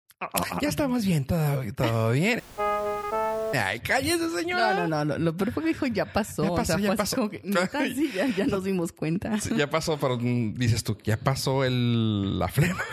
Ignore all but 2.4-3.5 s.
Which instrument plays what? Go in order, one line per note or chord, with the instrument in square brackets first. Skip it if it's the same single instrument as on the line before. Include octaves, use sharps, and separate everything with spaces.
[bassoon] G#3 [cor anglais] G#4
[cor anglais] G#4
G#4
[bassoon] A3 [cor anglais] A4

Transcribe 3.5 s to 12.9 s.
Ay, cállese, señora. No, no, no. Lo peor fue que dijo, ya pasó. Ya pasó, ya pasó. sí, ya, ya, nos dimos cuenta. ya pasó, pero dices tú, ya pasó el, la flema.